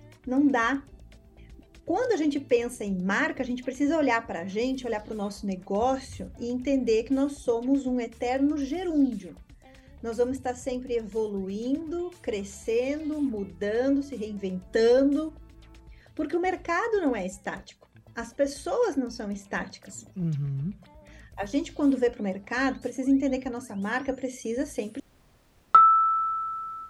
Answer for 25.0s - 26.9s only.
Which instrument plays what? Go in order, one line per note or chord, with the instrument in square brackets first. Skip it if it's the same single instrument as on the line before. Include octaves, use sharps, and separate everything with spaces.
[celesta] E6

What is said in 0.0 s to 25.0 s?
Não dá. Quando a gente pensa em marca, a gente precisa olhar para a gente, olhar para o nosso negócio e entender que nós somos um eterno gerúndio. Nós vamos estar sempre evoluindo, crescendo, mudando, se reinventando, porque o mercado não é estático. As pessoas não são estáticas. Uhum. A gente, quando vê para o mercado, precisa entender que a nossa marca precisa sempre